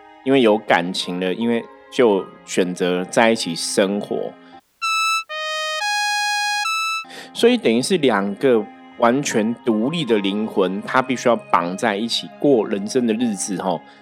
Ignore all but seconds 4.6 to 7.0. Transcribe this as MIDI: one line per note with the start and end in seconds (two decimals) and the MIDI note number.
4.83 5.18 88
5.31 5.80 75
5.81 6.62 80
6.65 7.01 88